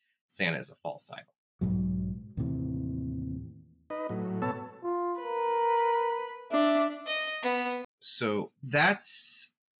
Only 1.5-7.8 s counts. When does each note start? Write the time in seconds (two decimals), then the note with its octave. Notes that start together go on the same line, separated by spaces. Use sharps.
1.61 B1 G#2 F#3
2.37 D#2 A2 C3 E3
3.90 D#4 B4 D#5
4.09 A2 F#3
4.42 B2 B3 A4 C#5 A5 E6
4.84 F4
5.20 A#4 B4
6.51 D4 E5
7.06 D#5
7.43 B3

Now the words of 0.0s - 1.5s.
Santa is a false idol.